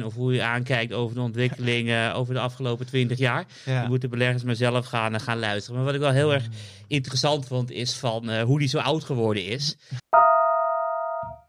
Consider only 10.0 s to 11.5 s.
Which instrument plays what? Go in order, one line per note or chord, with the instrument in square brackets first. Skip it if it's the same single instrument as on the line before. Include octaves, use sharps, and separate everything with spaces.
[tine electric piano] E5 F5 A#5 D#6 F6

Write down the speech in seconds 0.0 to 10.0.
Of hoe je aankijkt over de ontwikkelingen over de afgelopen twintig jaar. Ja. Die moeten beleggers maar zelf gaan, uh, gaan luisteren. Maar wat ik wel heel erg interessant vond is van uh, hoe hij zo oud geworden is.